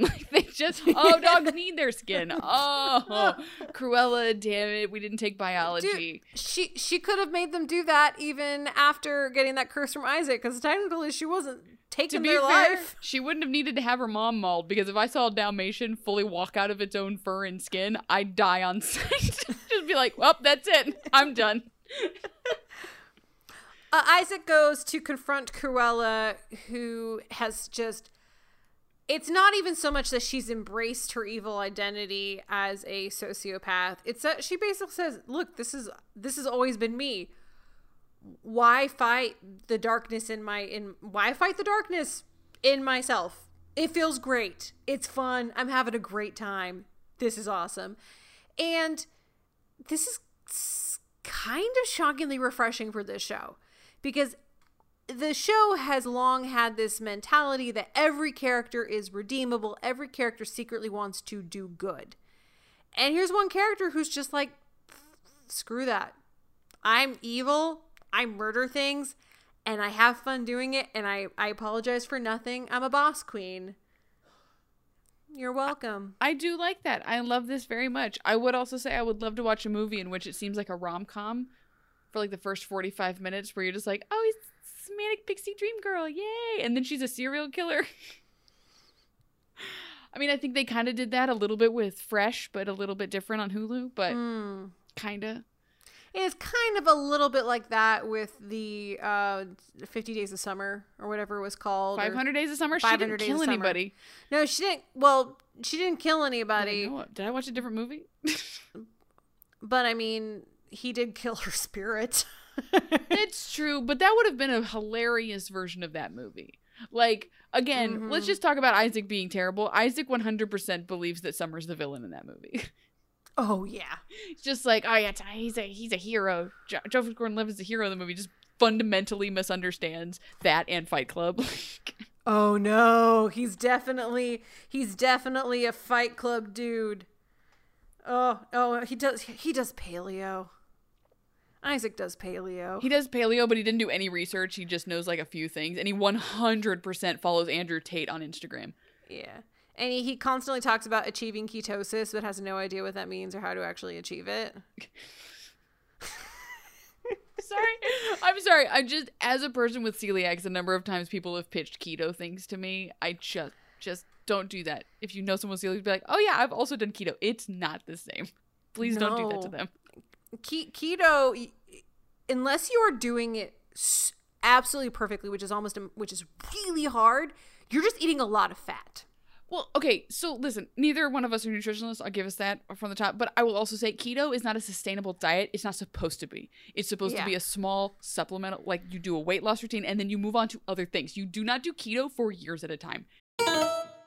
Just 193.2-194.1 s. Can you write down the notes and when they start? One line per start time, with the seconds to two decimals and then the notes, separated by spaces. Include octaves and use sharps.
193.39 A#4
193.47 E4
193.54 D#4
193.62 E5